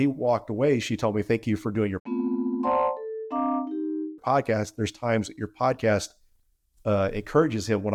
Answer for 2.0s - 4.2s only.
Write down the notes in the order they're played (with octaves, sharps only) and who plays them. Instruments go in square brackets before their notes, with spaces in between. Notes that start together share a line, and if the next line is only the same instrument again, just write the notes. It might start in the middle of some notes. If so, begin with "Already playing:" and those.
[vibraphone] A3 B3 C4 F4
C5 D5 F#5 A5 A#5 C6
A4
C4 D4 D#5 F5 A#5 D6
D#4 G4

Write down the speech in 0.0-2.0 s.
he walked away, she told me, Thank you for doing your